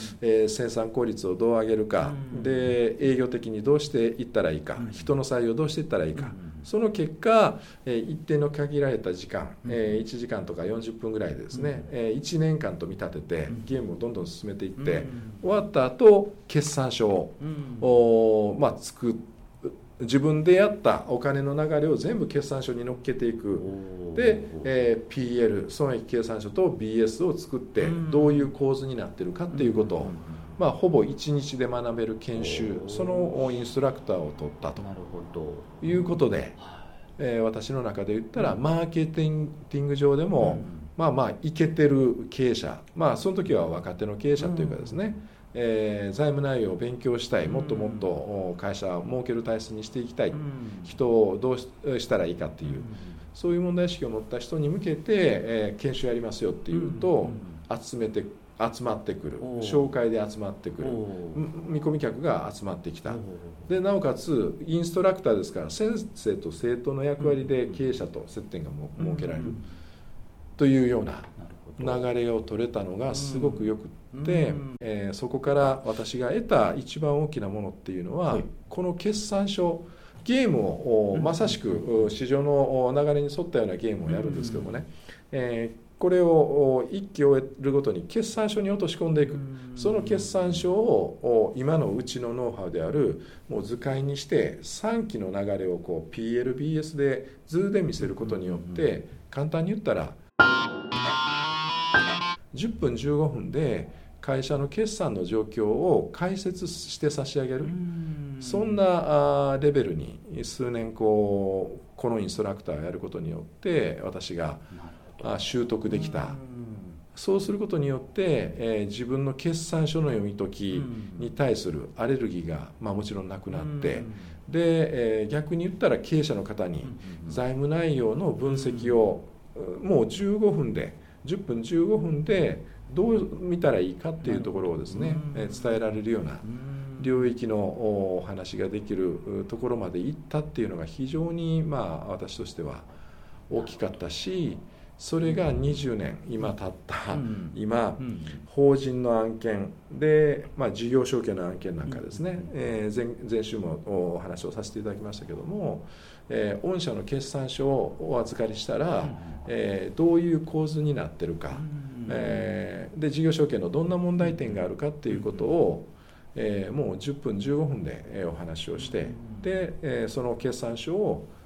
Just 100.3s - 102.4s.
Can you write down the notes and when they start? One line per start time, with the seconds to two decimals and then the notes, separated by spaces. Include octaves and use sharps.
100.40 A#2 F6
100.92 B2
101.09 C3
101.26 D3
101.43 D#3
101.69 E3
101.94 F3 G6
102.21 F3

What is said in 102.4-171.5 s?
10分15分で 会社の決算の状況を解説して差し上げる。そんなレベルに数年こうこのインストラクターをやることによって私が習得できた。そうすることによって、えー、自分の決算書の読み解きに対するアレルギーが、まあ、もちろんなくなって、で、えー、逆に言ったら経営者の方に財務内容の分析を もう15分で10分15分でどう見たらいいかっていうところをですね、えー、伝えられるような 領域のお話ができるところまで行ったっていうのが非常にまあ私としては大きかったし、それが20年今経った、今、法人の案件で、まあ、事業承継の案件なんかですね、えー、前前週もお話をさせていただきましたけども、えー、御社の決算書をお預かりしたら、えー、どういう構図になってるか、えー、で事業承継のどんな問題点があるかっていうことを、えー、もう10分15分でお話をして で、えー、その決算書を